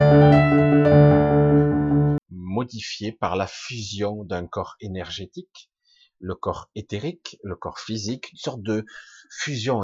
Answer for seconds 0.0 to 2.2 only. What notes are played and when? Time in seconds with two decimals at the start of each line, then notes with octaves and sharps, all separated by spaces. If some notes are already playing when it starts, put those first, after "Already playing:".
Already playing: D2 D5
0.11 D3
0.21 G5
0.31 D3 E5
0.52 D3
0.58 E5
0.72 D3
0.85 D5
0.91 D2
1.11 D2
1.31 D3
1.52 D3
1.71 D2
1.91 D3